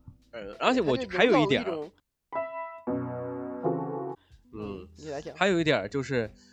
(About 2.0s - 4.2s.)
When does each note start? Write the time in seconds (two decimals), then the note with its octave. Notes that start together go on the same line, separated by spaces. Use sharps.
2.33 E5 B5
2.87 F#2 B2
3.63 C#3 E3 C4 F4 F#4 A4